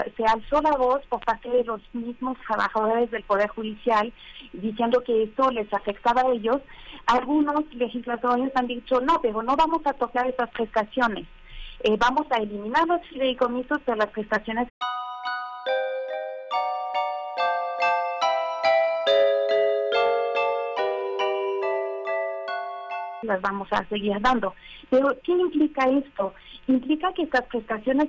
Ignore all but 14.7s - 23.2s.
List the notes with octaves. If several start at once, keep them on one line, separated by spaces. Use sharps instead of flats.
F#5 B5 D#6 F#6
F#5 B5 D#6 F#6
C5 D#5 G5
C5 D#5 G5
D5 F#5 A#5 D6
D5 F#5 A#5 D6
C5 F5 A5 D6 G6
C5 F5 A5 D6 G6
E5 G5 B5 E6
E5 G5 B5 E6
G#4 C#5 E5
G#4 C#5 E5
A#4 C#5 F5 A5 D6
A#4 C#5 F5 A5 D6
G4 B4 D#5 G5 B5
G4 B4 D#5 G5 B5
C#5 E5 A5 D6
C#5 E5 A5 D6
F5 A5 C#6 F#6
F5 A5 C#6 F#6